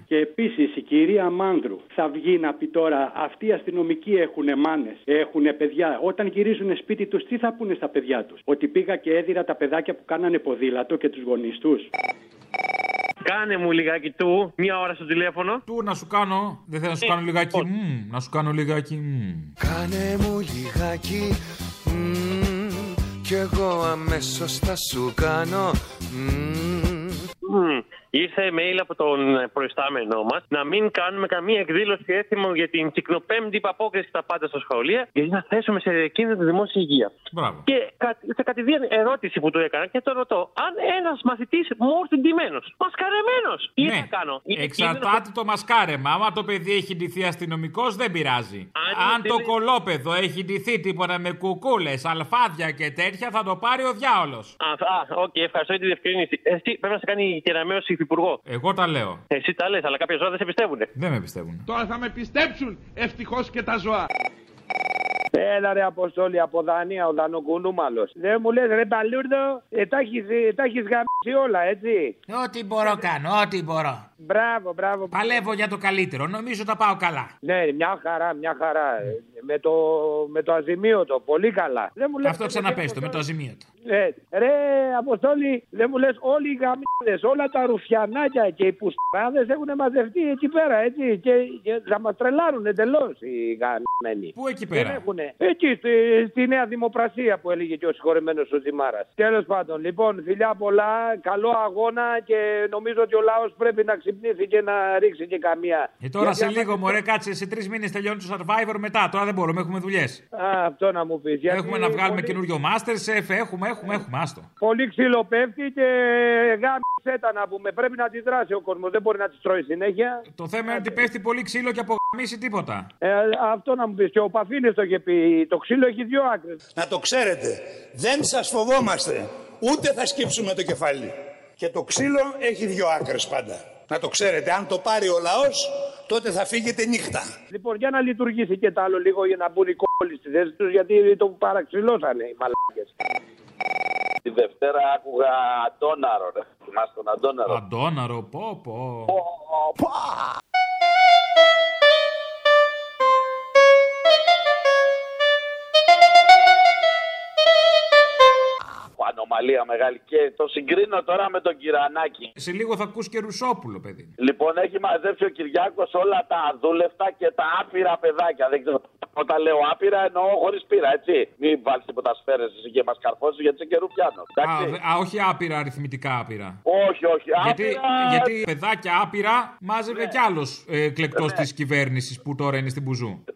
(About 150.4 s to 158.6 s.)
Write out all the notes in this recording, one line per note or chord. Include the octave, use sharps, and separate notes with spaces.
F#5
F5
F#5
F5
E5
D5
D#5
D5
C5
C#5
E5
D#5
F5
D5
C#5
D5
D#5
F5
F5
F5
F#5
F#5
F5
E5
D#5
E5
D#5
E5
D#5
D5
C5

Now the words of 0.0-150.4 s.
Και επίσης η κυρία Μάνδρου θα βγει να πει τώρα: Αυτοί οι αστυνομικοί έχουν μάνες, έχουν παιδιά. Όταν γυρίζουν σπίτι τους, τι θα πούνε στα παιδιά τους; Ότι πήγα και έδιρα τα παιδάκια που κάνανε ποδήλατο και τους γονείς τους. Κάνε μου λιγάκι του, μία ώρα στο τηλέφωνο. Του να σου κάνω. Δεν θέλω να σου κάνω λιγάκι. μμμ, να σου κάνω λιγάκι. μμμ. Κάνε μου λιγάκι μμμ, Κι εγώ αμέσως θα σου κάνω μμμ. Μμμ. Ήρθε email από τον ε, προϊστάμενό μας να μην κάνουμε καμία εκδήλωση έθιμο για την κυκνοπέμπτη υπαπόκριση στα πάντα στα σχολεία, γιατί θα θέσουμε σε κίνδυνο τη δημόσια υγεία. Μπράβο. Και κα, σε κατηδίαν ερώτηση που του έκανα και το ρωτώ, αν ένας μαθητής μου έρθει ντυμένος, μασκαρεμένος, τι Ναι. θα κάνω; Είναι Εξαρτάται το μασκάρεμα. Άμα το παιδί έχει ντυθεί αστυνομικός, δεν πειράζει. Αν, είναι το τελε- κολόπεδο έχει ντυθεί τίποτα με κουκούλες, αλφάδια και τέτοια, θα το πάρει ο διάολος. Α, α, οκ, ευχαριστώ για τη διευκρίνιση. Εσύ πρέπει να σε κάνει κεραμαίο υφυπουργό. Εγώ τα λέω. Εσύ τα λες, αλλά κάποια ζώα δεν σε πιστεύουν. Δεν με πιστεύουν. Τώρα θα με πιστέψουν ευτυχώς και τα ζώα. Έλα ρε Αποστόλη από Δανία, ο Δανοκουνούμαλος. Δεν μου λες ρε Παλούρδο, ε, τα έχεις, ε, τα έχεις γαμήσει όλα έτσι. Ό,τι μπορώ κάνω, ό,τι μπορώ. Μπράβο, μπράβο. Παλεύω για το καλύτερο. Νομίζω τα πάω καλά. Ναι, μια χαρά, μια χαρά. Ε, Με το, με το αζημίωτο, πολύ καλά. Δεν μου λες, Αυτό ξαναπες το με το αζημίωτο. Ε, ρε Αποστόλη, δεν μου λες όλοι οι γαμίδες, όλα τα ρουφιανάκια και οι πουστράδες έχουν μαζευτεί εκεί πέρα, έτσι. Και, και θα μας τρελάρουν εντελώς οι γαμμένοι. Πού εκεί πέρα; Δεν έχουνε. Εκεί, στη, στη Νέα Δημοπρασία που έλεγε και ο συγχωρεμένος ο Ζημάρας. Τέλος πάντων, λοιπόν, φιλιά πολλά, καλό αγώνα και νομίζω ότι ο λαός πρέπει να ξυπνήσει και να ρίξει και καμία. Και τώρα Γιατί σε άμα- λίγο, μωρέ, κάτσε σε τρεις μήνες τελειώνει το survivor μετά. Τώρα δεν μπορούμε, έχουμε δουλειές. Α, αυτό να μου πεις. γιατί Έχουμε να βγάλουμε πολύ- καινούριο Masterchef, έχουμε, έχουμε, έχουμε, άστο. Πολύ ξύλο πέφτει και γάμισε τα να πούμε. Πρέπει να αντιδράσει ο κόσμος. Δεν μπορεί να τη τρώει συνέχεια. Το θέμα είναι ότι πέφτει πολύ ξύλο και απογαμίσει τίποτα. Ε, αυτό να μου πεις. Και ο Παφίνης το είχε πει. Το ξύλο έχει δύο άκρες. Να το ξέρετε, δεν σας φοβόμαστε, ούτε θα σκύψουμε το κεφάλι. Και το ξύλο έχει δύο άκρες πάντα. Να το ξέρετε, αν το πάρει ο λαός, τότε θα φύγετε νύχτα. Λοιπόν, για να λειτουργήσει και το άλλο λίγο για να μπουν οι κόλλοι στη θέση τους, γιατί το παραξηλώσανε οι μαλάκες. Τη Δευτέρα άκουγα Αντώναρο, ρε. Θυμάστε τον Αντώναρο; Αντώναρο, πω πω. Πω,